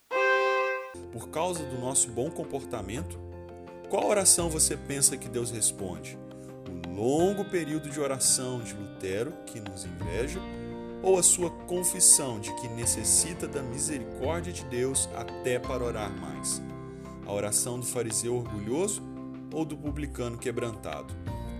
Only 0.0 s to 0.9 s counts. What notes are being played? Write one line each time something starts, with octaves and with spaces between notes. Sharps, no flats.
G4 C5